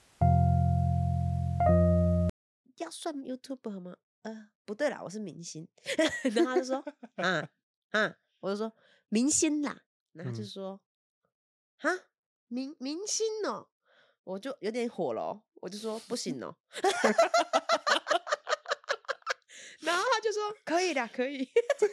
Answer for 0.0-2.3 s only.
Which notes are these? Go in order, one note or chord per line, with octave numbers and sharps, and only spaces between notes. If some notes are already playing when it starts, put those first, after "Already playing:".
F2 C3 F3 F5
F5
F2 F3 D#5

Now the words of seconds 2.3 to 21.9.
要算 YouTuber 吗？呃，不对啦，我是明星。”然后他就说：“啊啊！”我就说：“明星啦。”然后他就嗯说：“哈，明明星哦。”我就有点火了哦，我就说：“不行哦。”然后他就说：“可以的，可以，